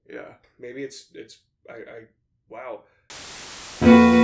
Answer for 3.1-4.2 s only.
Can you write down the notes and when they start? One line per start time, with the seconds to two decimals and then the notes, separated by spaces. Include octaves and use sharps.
3.81 F2 A#3 F#4 B4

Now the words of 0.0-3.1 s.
Yeah, Maybe it's it's I, I wow.